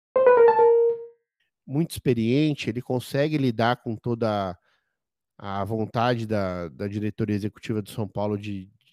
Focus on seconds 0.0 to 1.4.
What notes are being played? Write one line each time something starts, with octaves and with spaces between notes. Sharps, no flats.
C5
B4
A#4
A5
A#4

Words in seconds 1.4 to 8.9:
muito experiente, ele consegue lidar com toda a vontade da, da diretoria executiva do São Paulo de